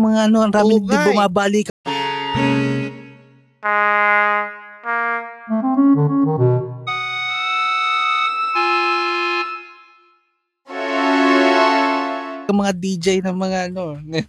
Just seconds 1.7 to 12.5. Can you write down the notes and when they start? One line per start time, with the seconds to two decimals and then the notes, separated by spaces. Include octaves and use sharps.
1.86 C#3 F#3 A4 A#5
2.35 C3 G#3 A#3 C#4
3.64 G#3
4.86 A#3
5.50 A3
5.63 C4
5.76 C#4
5.96 D3
6.08 C#4
6.25 D#3
6.38 B2
6.87 F#5 D#6
7.34 E6
8.55 F4 G#5
10.70 C#4 F4 F#4 A4 C#5 E5